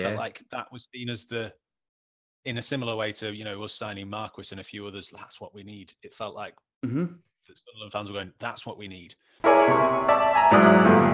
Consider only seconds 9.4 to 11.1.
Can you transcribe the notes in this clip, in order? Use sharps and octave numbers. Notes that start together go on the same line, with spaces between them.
E4 G#4 A#4 C#5 D5 G#5
C3 C#6
D5 E5 A5
E5 G#5 A#5
G#2 F#3 E4 D5 D#6 F6
G2 A#2 D3